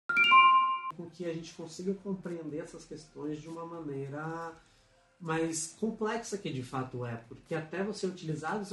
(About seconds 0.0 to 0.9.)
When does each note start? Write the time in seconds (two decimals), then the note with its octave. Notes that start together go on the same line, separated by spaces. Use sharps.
0.09 F6
0.17 D7
0.24 F7
0.31 C6